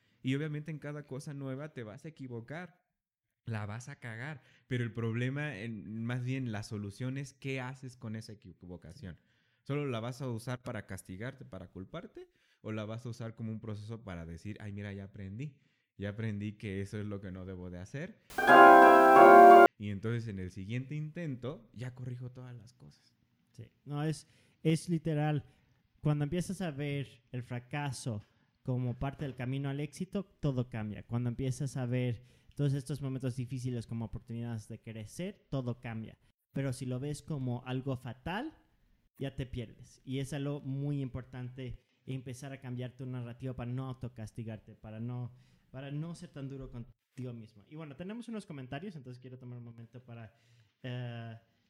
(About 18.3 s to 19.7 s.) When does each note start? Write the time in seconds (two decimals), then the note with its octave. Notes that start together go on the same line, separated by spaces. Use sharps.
18.38 G5
18.47 G3 C4 E4 F5 G#5
18.82 E5 G5
19.16 G3 A#3 F4 C#5 F5
19.50 C#5 F5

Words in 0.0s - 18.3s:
Y obviamente en cada cosa nueva te vas a equivocar. La vas a cagar. Pero el problema, en- más bien la solución es qué haces con esa equivocación. ¿Solo la vas a usar para castigarte, para culparte? ¿O la vas a usar como un proceso para decir, ay, mira, ya aprendí? Ya aprendí que eso es lo que no debo de hacer.